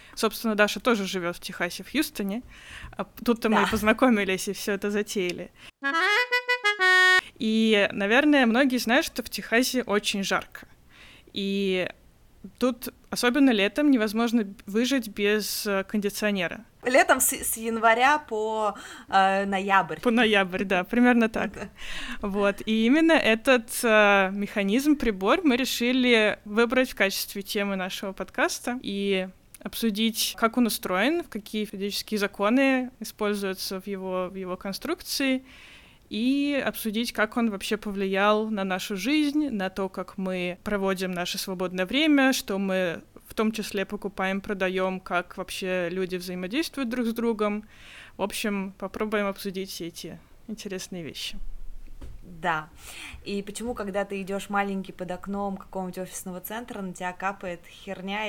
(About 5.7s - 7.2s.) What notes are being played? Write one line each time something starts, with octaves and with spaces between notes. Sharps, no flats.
C#4
E4
F#4
G#4
B4
B4
B4
G#4
F#4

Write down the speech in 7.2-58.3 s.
И, наверное, многие знают, что в Техасе очень жарко. И Тут, особенно летом, невозможно выжить без э, кондиционера. Летом с, с января по э, ноябрь. По ноябрь, да, примерно так. Вот. И именно этот э, механизм, прибор мы решили выбрать в качестве темы нашего подкаста и обсудить, как он устроен, какие физические законы используются в его, в его конструкции, и обсудить, как он вообще повлиял на нашу жизнь, на то, как мы проводим наше свободное время, что мы в том числе покупаем, продаем, как вообще люди взаимодействуют друг с другом. В общем, попробуем обсудить все эти интересные вещи. Да. И почему, когда ты идешь маленький под окном какого-нибудь офисного центра, на тебя капает херня,